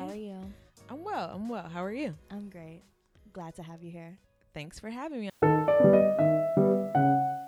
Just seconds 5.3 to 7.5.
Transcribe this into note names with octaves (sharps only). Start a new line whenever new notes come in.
D#3 A4
D5
G3 B3
D#5
D#3 E5
G3 B3
C#3 F#5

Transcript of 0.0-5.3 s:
How are you? I'm well. I'm well. How are you? I'm great. Glad to have you here. Thanks for having me.